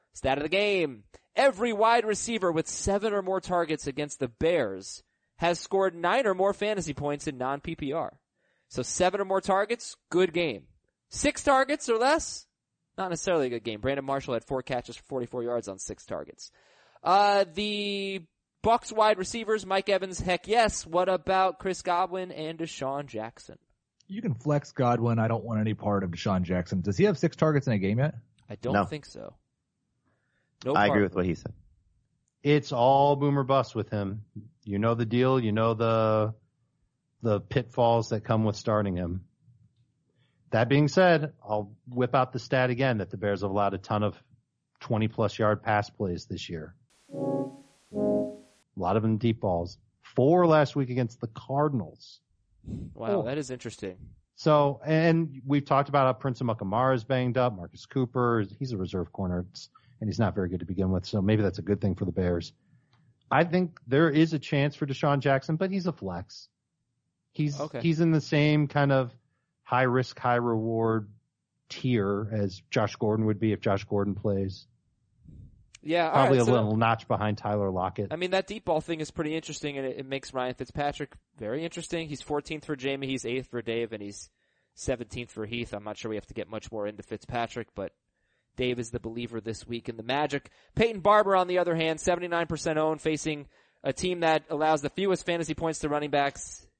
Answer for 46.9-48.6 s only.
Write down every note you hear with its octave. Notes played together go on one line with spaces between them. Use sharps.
C3 D#3 F#3 C#4
F#2 C#3 G#3 C4 D#4